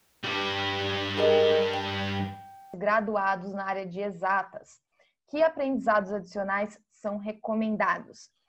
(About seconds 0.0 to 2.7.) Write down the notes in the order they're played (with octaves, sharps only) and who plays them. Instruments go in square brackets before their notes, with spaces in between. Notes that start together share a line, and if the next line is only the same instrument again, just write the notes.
[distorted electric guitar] G2 G3
[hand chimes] G#4 A#4 D#5
G5